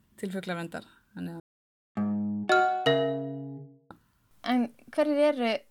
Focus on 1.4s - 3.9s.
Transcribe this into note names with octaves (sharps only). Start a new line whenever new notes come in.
G#2
F#4 D#5 F6
C#3 A#4 E5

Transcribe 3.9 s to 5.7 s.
En hverjir eru